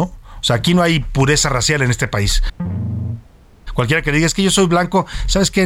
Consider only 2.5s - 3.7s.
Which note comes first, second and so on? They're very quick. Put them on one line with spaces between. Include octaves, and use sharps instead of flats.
F3 F#2 G#3 A#2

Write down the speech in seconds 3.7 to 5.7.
Cualquiera que diga es que yo soy blanco, ¿sabes qué?